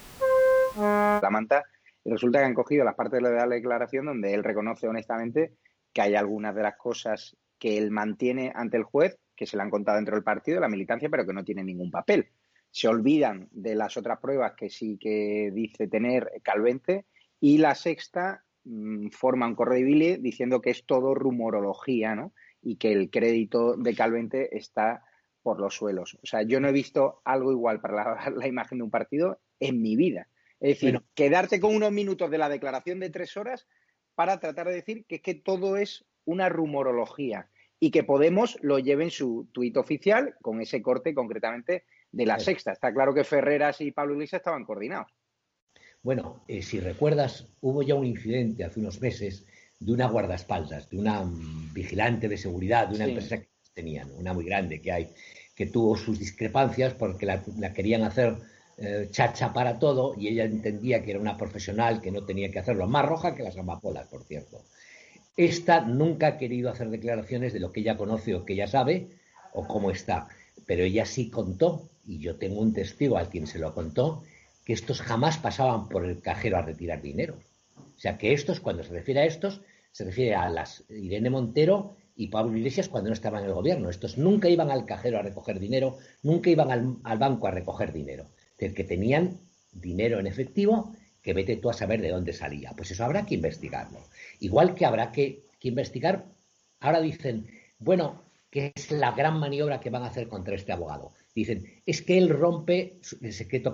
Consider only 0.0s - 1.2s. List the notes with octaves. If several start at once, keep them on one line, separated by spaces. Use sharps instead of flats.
C5
G#3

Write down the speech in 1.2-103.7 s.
la manta, y resulta que han cogido las partes de la declaración donde él reconoce honestamente que hay algunas de las cosas que él mantiene ante el juez, que se le han contado dentro del partido, de la militancia, pero que no tiene ningún papel se olvidan de las otras pruebas que sí que dice tener Calvente y la sexta mm, forma un correo diciendo que es todo rumorología, ¿no? Y que el crédito de Calvente está por los suelos. O sea, yo no he visto algo igual para la, imagen de un partido en mi vida. Es decir, quedarte con unos minutos de la declaración de tres horas para tratar de decir que es que todo es una rumorología y que Podemos lo lleve en su tuit oficial con ese corte concretamente de la sexta. Está claro que Ferreras y Pablo Iglesias estaban coordinados. Bueno, eh, si recuerdas, hubo ya un incidente hace unos meses de una guardaespaldas, de una mm, vigilante de seguridad, de una empresa que tenían, una muy grande que hay, que tuvo sus discrepancias porque la, querían hacer eh, chacha para todo y ella entendía que era una profesional que no tenía que hacerlo, más roja que las amapolas, por cierto. Esta nunca ha querido hacer declaraciones de lo que ella conoce o que ella sabe o cómo está, pero ella sí contó y yo tengo un testigo al quien se lo contó, que estos jamás pasaban por el cajero a retirar dinero. O sea que estos, cuando se refiere a estos, se refiere a las Irene Montero y Pablo Iglesias cuando no estaban en el gobierno. Estos nunca iban al cajero a recoger dinero, nunca iban al, banco a recoger dinero. Es decir, que tenían dinero en efectivo que vete tú a saber de dónde salía. Pues eso habrá que investigarlo. Igual que habrá que, que investigar, ahora dicen, bueno, que es la gran maniobra que van a hacer contra este abogado. Dicen, es que él rompe el secreto